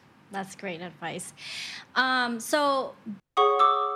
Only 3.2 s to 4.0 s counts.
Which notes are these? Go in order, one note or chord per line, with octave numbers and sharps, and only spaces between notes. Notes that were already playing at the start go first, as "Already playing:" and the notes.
G#4 C#5 F#5 C#6 D#6
D6 E6